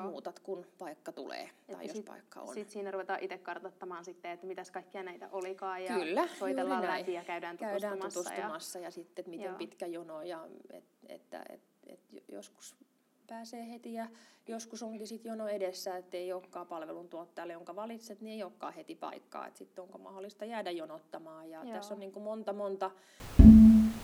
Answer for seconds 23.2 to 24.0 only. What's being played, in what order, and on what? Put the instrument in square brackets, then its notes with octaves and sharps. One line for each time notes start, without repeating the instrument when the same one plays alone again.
[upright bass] A3